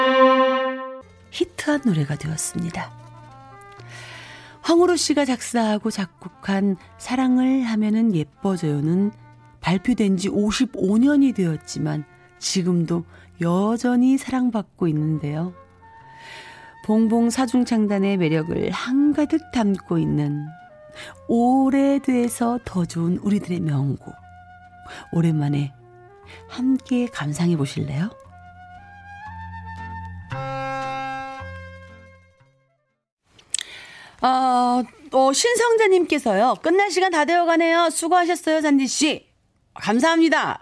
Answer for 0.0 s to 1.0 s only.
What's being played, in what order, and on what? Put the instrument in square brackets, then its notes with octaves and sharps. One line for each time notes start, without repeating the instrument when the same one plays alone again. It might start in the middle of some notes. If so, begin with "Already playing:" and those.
Already playing: [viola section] C4